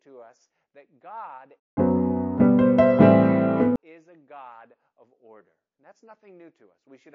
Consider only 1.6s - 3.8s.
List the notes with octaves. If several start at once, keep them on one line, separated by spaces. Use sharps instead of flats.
F#2 F#3 B3 C5
B2 G3 B3
C5
C5 E5
A2 E3 G3 C4
B3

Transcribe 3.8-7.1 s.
is a God of order. And that's nothing new to us. We should